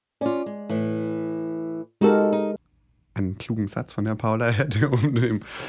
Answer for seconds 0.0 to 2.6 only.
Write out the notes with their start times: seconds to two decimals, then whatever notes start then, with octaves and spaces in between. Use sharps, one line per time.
0.21 C#4 F4 D5
0.46 G#3
0.69 A2 E3
2.01 G#3 D#4 F#4 G4 A4 A#4
2.32 D#4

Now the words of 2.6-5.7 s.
einen klugen Satz von der Paula hätte, um dem